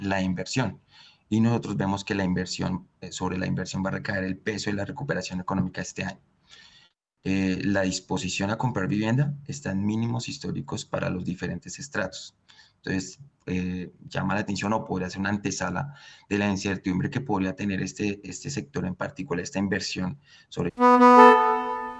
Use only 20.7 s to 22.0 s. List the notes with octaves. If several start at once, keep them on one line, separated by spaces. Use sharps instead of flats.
B3
B3
A4